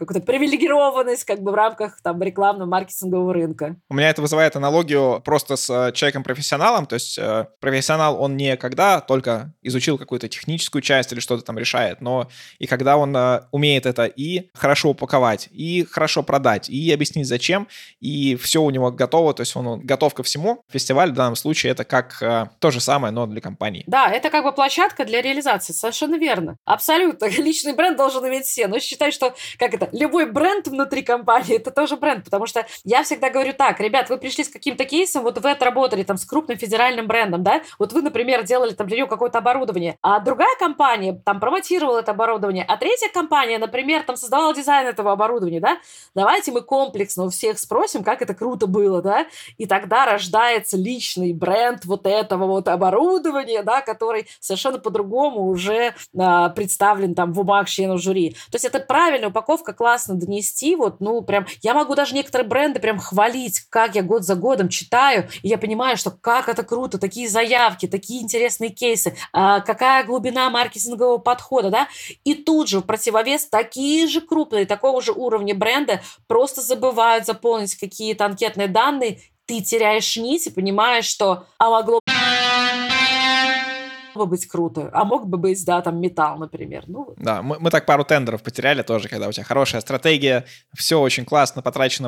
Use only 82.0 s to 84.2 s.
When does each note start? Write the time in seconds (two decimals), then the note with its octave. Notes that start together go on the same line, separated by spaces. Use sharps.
82.09 C4
82.15 B3
82.90 C4